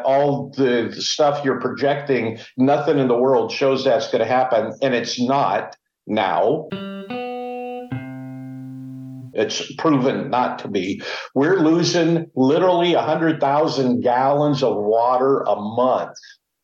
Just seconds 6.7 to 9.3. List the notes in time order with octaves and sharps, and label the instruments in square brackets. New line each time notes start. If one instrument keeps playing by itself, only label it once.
[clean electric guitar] G3
B3
C3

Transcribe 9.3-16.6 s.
It's proven not to be. We're losing literally a 100,000 gallons of water a month